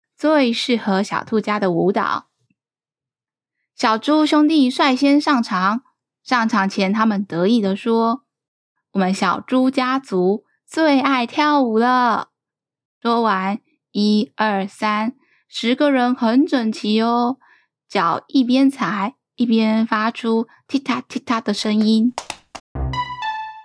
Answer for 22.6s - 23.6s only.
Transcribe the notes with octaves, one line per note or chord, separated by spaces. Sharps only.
C2
B5
A5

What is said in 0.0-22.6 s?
最适合小兔家的舞蹈。小猪兄弟率先上场，上场前他们得意地说：“我们小猪家族最爱跳舞了。”说完，一二三，十个人很整齐哦，脚一边踩一边发出踢踏踢踏的声音。